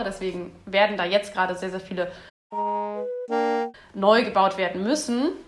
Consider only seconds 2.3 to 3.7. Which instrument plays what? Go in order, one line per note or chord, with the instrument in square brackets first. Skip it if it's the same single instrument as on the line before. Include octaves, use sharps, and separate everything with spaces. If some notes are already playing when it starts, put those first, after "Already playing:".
[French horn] G#3 [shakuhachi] A#5
[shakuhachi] B4
[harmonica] A#3 [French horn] D4 [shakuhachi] G5